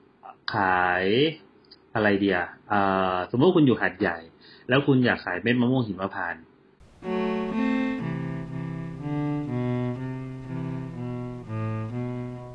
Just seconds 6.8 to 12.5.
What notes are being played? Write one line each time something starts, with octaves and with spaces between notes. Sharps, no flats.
F#3 A3
A3 C4
C3 E3
C3 E3
D3
B2
C3
C3 E3
B2
A2
B2